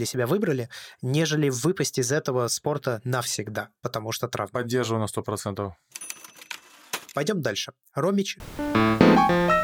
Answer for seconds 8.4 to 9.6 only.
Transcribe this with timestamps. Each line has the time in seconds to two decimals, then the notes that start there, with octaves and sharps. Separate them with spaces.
8.59 D4
8.75 A2
9.01 F3 G#3 A3 B3 C4 D#4
9.16 G5 G#5 C#6
9.29 F3
9.48 D#5 E6 A#6